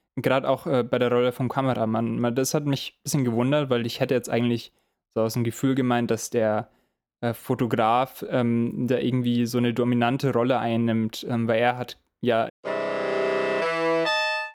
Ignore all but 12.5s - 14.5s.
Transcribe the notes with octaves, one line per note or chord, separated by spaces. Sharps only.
G2 C3 E3 G3 G#3
E3
D#5 A5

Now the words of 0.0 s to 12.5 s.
Gerade auch äh, bei der Rolle vom Kameramann. Das hat mich ein bisschen gewundert, weil ich hätte jetzt eigentlich so aus dem Gefühl gemeint, dass der äh, Fotograf ähm, da irgendwie so eine dominante Rolle einnimmt, ähm, weil er hat ja